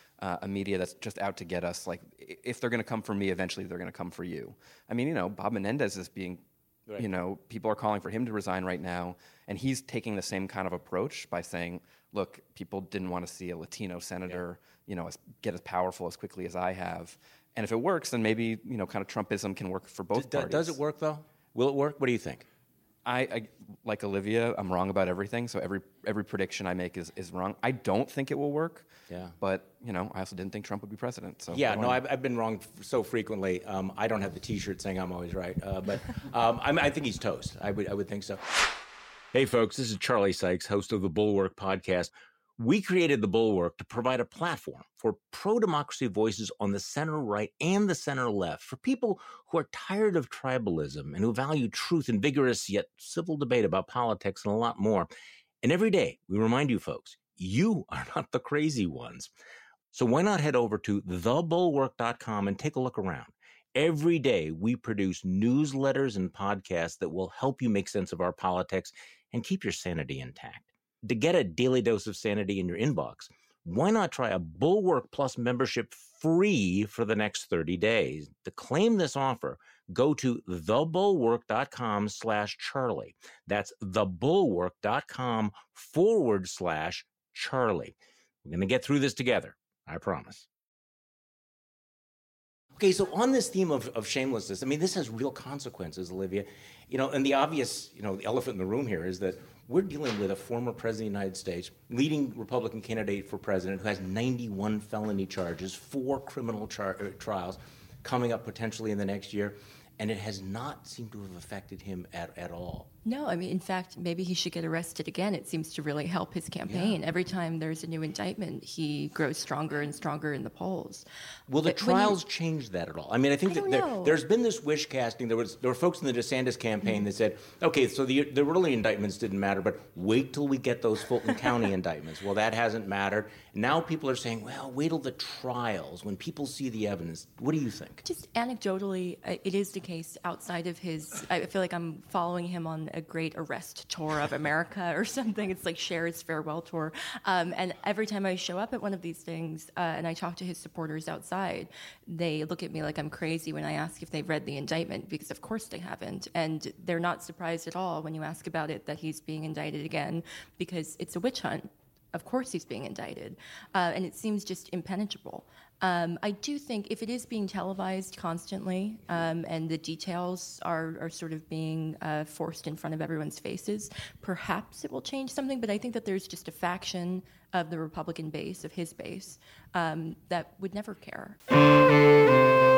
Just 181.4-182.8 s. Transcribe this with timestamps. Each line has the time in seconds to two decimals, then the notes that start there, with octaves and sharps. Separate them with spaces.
181.50 D3 C5
181.89 D3 A4
182.28 C3 C5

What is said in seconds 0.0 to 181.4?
uh, a media that's just out to get us. Like, if they're going to come for me, eventually they're going to come for you. I mean, you know, Bob Menendez is being Right. You know, people are calling for him to resign right now, and he's taking the same kind of approach by saying, "Look, people didn't want to see a Latino senator, yeah. you know, as, get as powerful as quickly as I have." And if it works, then maybe you know, kind of Trumpism can work for both D- parties. Does it work though? Will it work? What do you think? I, I, like Olivia. I'm wrong about everything, so every every prediction I make is, is wrong. I don't think it will work. Yeah. But you know, I also didn't think Trump would be president. So yeah, no, I've, I've been wrong so frequently. Um, I don't have the T-shirt saying I'm always right, uh, but um, I think he's toast. I would I would think so. Hey, folks, this is Charlie Sykes, host of the Bulwark Podcast. We created the Bulwark to provide a platform for pro democracy voices on the center right and the center left for people who are tired of tribalism and who value truth and vigorous yet civil debate about politics and a lot more. And every day we remind you folks, you are not the crazy ones. So why not head over to thebulwark.com and take a look around? Every day we produce newsletters and podcasts that will help you make sense of our politics and keep your sanity intact to get a daily dose of sanity in your inbox, why not try a Bulwark Plus membership free for the next 30 days? To claim this offer, go to thebulwark.com slash Charlie. That's thebulwark.com forward slash Charlie. We're going to get through this together. I promise. Okay, so on this theme of, of shamelessness, I mean, this has real consequences, Olivia. You know, and the obvious, you know, the elephant in the room here is that we're dealing with a former president of the United States, leading Republican candidate for president, who has 91 felony charges, four criminal char- uh, trials coming up potentially in the next year, and it has not seemed to have affected him at, at all. No, I mean, in fact, maybe he should get arrested again. It seems to really help his campaign. Yeah. Every time there's a new indictment, he grows stronger and stronger in the polls. Will the trials you, change that at all? I mean, I think I that there, has been this wish casting. There was there were folks in the DeSantis campaign mm-hmm. that said, okay, so the the early indictments didn't matter, but wait till we get those Fulton County indictments. Well, that hasn't mattered. Now people are saying, well, wait till the trials when people see the evidence. What do you think? Just anecdotally, uh, it is the case outside of his. I feel like I'm following him on a great arrest tour of America or something. It's like Cher's farewell tour. Um, and every time I show up at one of these things uh, and I talk to his supporters outside, they look at me like I'm crazy when I ask if they've read the indictment because, of course, they haven't. And they're not surprised at all when you ask about it that he's being indicted again because it's a witch hunt of course he's being indicted. Uh, and it seems just impenetrable. Um, I do think if it is being televised constantly um, and the details are, are sort of being uh, forced in front of everyone's faces, perhaps it will change something. But I think that there's just a faction of the Republican base, of his base, um, that would never care.